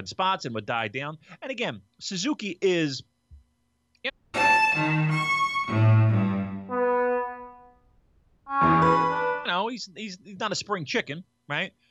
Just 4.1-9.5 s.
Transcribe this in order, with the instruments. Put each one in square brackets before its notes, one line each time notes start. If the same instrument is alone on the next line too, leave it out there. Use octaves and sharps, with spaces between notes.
[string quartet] A5
D#3
C#6
A2
G2
[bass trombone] B3
[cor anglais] C#4
[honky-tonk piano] E2 E3
B4
[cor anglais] D4